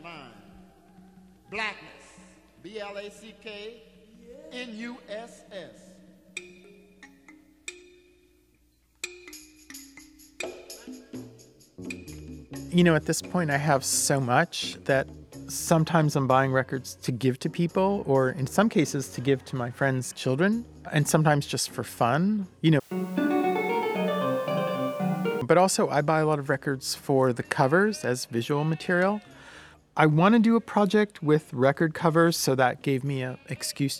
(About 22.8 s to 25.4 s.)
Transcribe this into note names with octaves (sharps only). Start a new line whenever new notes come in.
F#3
A2 D4
F#4
F#3 F#4
A4
A2 A#4
A4
F#3 D#5
D5
C3 C5
D#3 F#3 D5
C5
D5
C3
D#3 F#3
A2 A#4